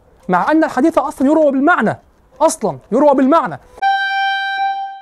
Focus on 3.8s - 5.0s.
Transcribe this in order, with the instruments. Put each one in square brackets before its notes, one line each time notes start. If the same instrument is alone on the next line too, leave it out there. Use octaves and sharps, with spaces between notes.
[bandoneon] G5